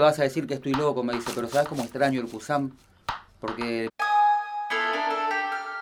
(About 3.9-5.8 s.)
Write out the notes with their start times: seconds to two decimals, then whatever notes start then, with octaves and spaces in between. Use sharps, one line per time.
3.99 G#5 D#6
4.70 B3 E4 F4 A4
4.93 D4 A#4
5.10 A4
5.31 G4
5.52 F6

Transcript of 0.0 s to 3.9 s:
vas a decir que estoy loco, me dice, pero ¿sabes cómo extraño el Cusam? Porque